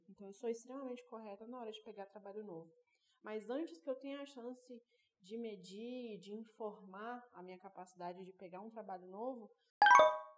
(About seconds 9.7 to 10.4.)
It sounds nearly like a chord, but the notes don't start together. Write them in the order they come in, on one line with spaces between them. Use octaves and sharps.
G#5 G6 B5 C#6 D#5